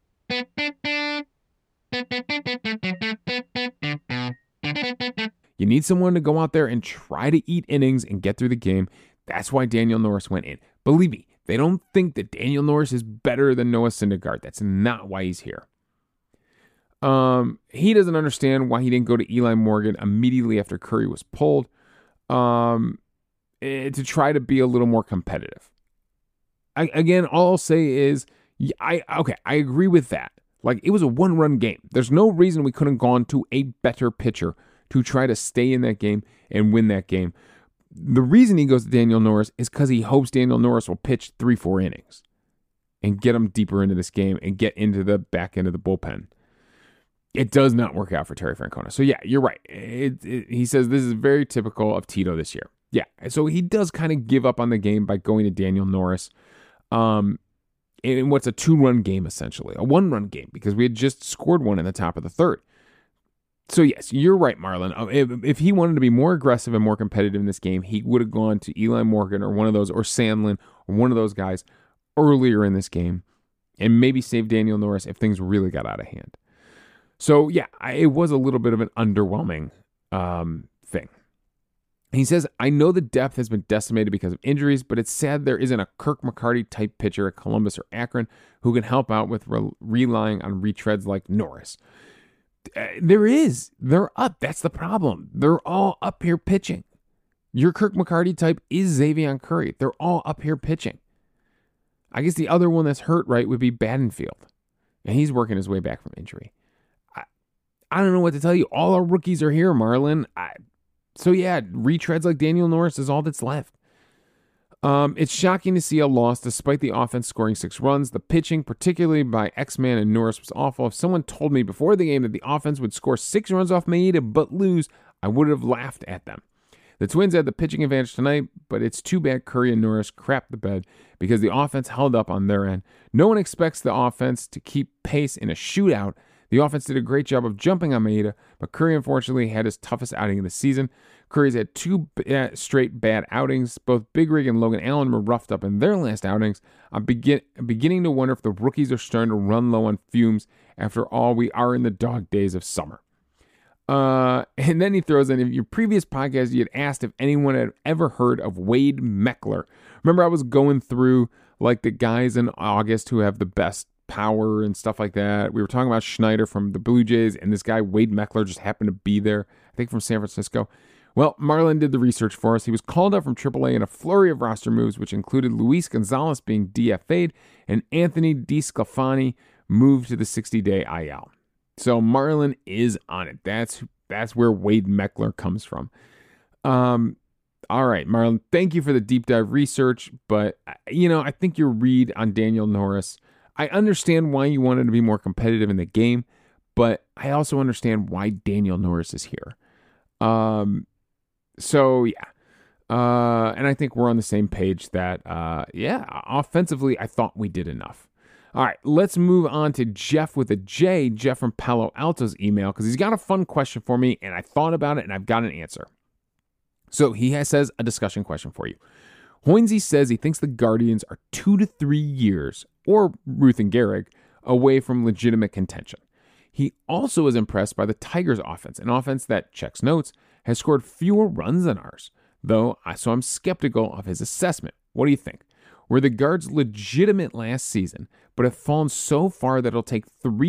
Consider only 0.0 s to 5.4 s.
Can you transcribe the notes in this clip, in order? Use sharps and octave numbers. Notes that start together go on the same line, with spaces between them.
B3
D4
D4
B3
B3
D4
B3
A3
F#3
A3
B3
B3
D3
B2
D3
D4
B3
B3
A3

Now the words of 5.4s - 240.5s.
You need someone to go out there and try to eat innings and get through the game. That's why Daniel Norris went in. Believe me, they don't think that Daniel Norris is better than Noah Syndergaard. That's not why he's here. Um, he doesn't understand why he didn't go to Eli Morgan immediately after Curry was pulled um, eh, to try to be a little more competitive. I, again, all I'll say is, I okay, I agree with that. Like it was a one run game. There's no reason we couldn't gone to a better pitcher to try to stay in that game and win that game. The reason he goes to Daniel Norris is because he hopes Daniel Norris will pitch three, four innings and get him deeper into this game and get into the back end of the bullpen. It does not work out for Terry Francona. So, yeah, you're right. It, it, he says this is very typical of Tito this year. Yeah. So he does kind of give up on the game by going to Daniel Norris. Um, in what's a two run game, essentially, a one run game, because we had just scored one in the top of the third. So, yes, you're right, Marlon. Uh, if, if he wanted to be more aggressive and more competitive in this game, he would have gone to Eli Morgan or one of those, or Sandlin or one of those guys earlier in this game and maybe save Daniel Norris if things really got out of hand. So, yeah, I, it was a little bit of an underwhelming um, thing. He says, I know the depth has been decimated because of injuries, but it's sad there isn't a Kirk McCarty type pitcher at Columbus or Akron who can help out with re- relying on retreads like Norris. Uh, there is. They're up. That's the problem. They're all up here pitching. Your Kirk McCarty type is Xavier Curry. They're all up here pitching. I guess the other one that's hurt right would be Battenfield, and he's working his way back from injury. I, I don't know what to tell you. All our rookies are here, Marlin. I, so yeah, retreads like Daniel Norris is all that's left. Um, it's shocking to see a loss despite the offense scoring six runs. The pitching, particularly by X Man and Norris, was awful. If someone told me before the game that the offense would score six runs off Maeda but lose, I would have laughed at them. The Twins had the pitching advantage tonight, but it's too bad Curry and Norris crapped the bed because the offense held up on their end. No one expects the offense to keep pace in a shootout. The offense did a great job of jumping on Maeda, but Curry unfortunately had his toughest outing of the season. Curry's had two b- straight bad outings. Both Big Rig and Logan Allen were roughed up in their last outings. I'm, begin- beginning to wonder if the rookies are starting to run low on fumes. After all, we are in the dog days of summer. Uh, and then he throws in, in your previous podcast, you had asked if anyone had ever heard of Wade Meckler. Remember, I was going through like the guys in August who have the best power and stuff like that. We were talking about Schneider from the Blue Jays, and this guy, Wade Meckler, just happened to be there, I think from San Francisco. Well, Marlin did the research for us. He was called up from AAA in a flurry of roster moves, which included Luis Gonzalez being DFA'd and Anthony DeSclafani moved to the 60 day IL. So Marlin is on it. That's that's where Wade Meckler comes from. Um, all right, Marlon, thank you for the deep dive research, but uh, you know, I think your read on Daniel Norris, I understand why you wanted to be more competitive in the game, but I also understand why Daniel Norris is here. Um, so yeah. Uh, and I think we're on the same page that, uh, yeah, offensively, I thought we did enough. All right, let's move on to Jeff with a J, Jeff from Palo Alto's email, because he's got a fun question for me, and I thought about it and I've got an answer. So he has, says a discussion question for you. Hoynsie says he thinks the Guardians are two to three years, or Ruth and Gehrig, away from legitimate contention. He also is impressed by the Tigers' offense, an offense that, checks notes, has scored fewer runs than ours, though, so I'm skeptical of his assessment. What do you think? Were the guards legitimate last season, but have fallen so far that it'll take three